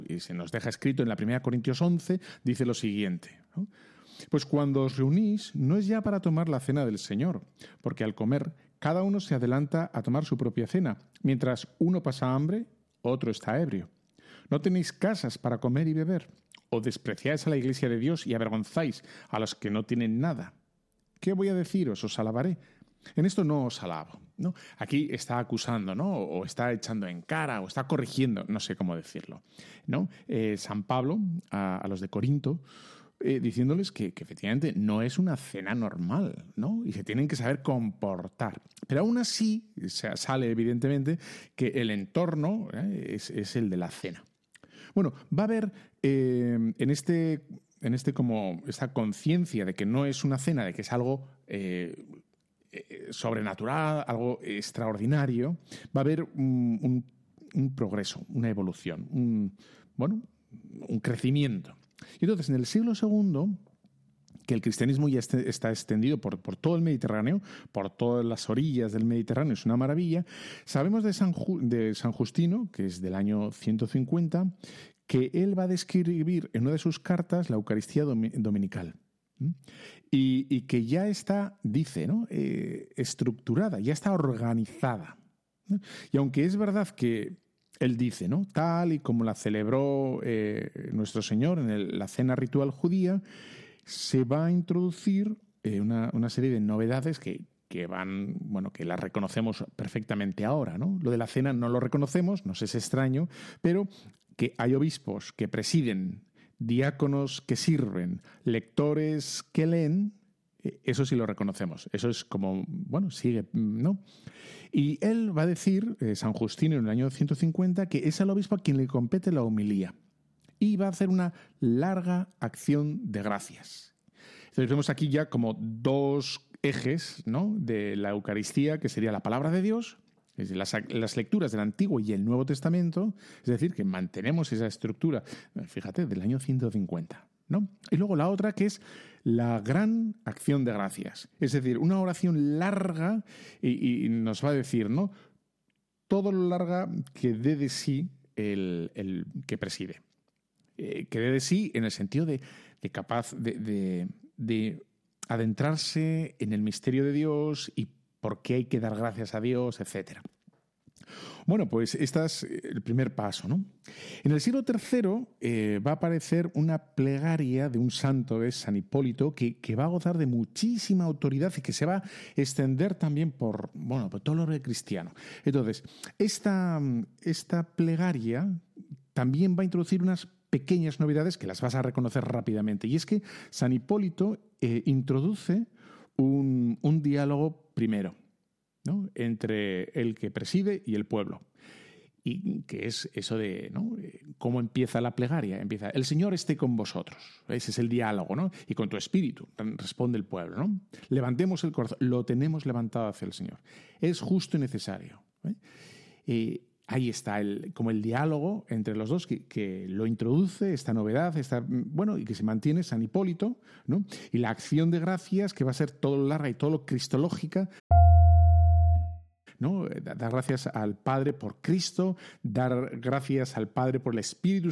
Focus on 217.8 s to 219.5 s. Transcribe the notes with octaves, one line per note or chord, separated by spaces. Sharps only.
E2 F5